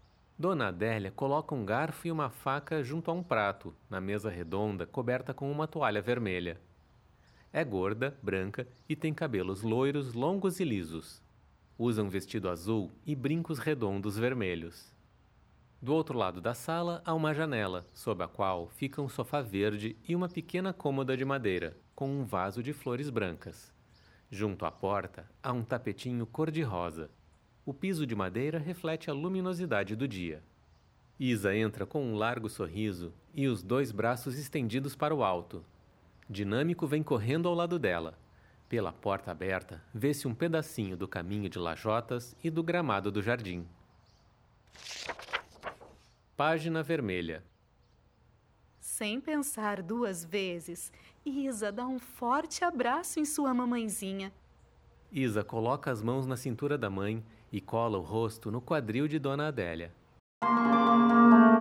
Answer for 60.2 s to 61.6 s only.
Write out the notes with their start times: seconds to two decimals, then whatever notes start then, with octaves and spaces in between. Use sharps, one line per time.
60.42 A#3 C6
60.57 C#6
60.65 C#3
60.72 D6
60.87 A#3 C#6
61.09 A#3
61.31 A3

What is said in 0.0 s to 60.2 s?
Dona Adélia coloca um garfo e uma faca junto a um prato, na mesa redonda coberta com uma toalha vermelha. É gorda, branca e tem cabelos loiros, longos e lisos. Usa um vestido azul e brincos redondos vermelhos. Do outro lado da sala há uma janela, sob a qual fica um sofá verde e uma pequena cômoda de madeira, com um vaso de flores brancas. Junto à porta há um tapetinho cor-de-rosa. O piso de madeira reflete a luminosidade do dia. Isa entra com um largo sorriso e os dois braços estendidos para o alto. Dinâmico vem correndo ao lado dela. Pela porta aberta, vê-se um pedacinho do caminho de lajotas e do gramado do jardim. Página vermelha. Sem pensar duas vezes, Isa dá um forte abraço em sua mamãezinha. Isa coloca as mãos na cintura da mãe e cola o rosto no quadril de Dona Adélia.